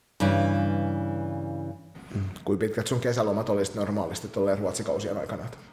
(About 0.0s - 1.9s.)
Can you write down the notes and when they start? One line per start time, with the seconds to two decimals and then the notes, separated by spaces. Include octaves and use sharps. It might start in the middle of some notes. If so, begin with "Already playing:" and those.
0.20 G2 C#3 E3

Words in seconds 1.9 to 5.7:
Mm. Kuinka pitkät sun kesälomat olisi normaalisti tuolleen ruotsikausien aikana?